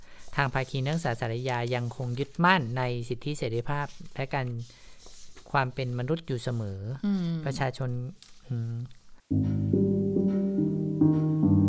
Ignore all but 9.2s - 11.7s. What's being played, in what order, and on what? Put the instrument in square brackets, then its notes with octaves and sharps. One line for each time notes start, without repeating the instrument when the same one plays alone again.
[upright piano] G#1
G3
G3
D#3
D#3
G2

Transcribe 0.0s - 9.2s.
ทางภาคีนักศึกษาสารยายังคงยึดมั่นในสิทธิเสรีภาพและการความเป็นมนุษย์อยู่เสมอประชาชน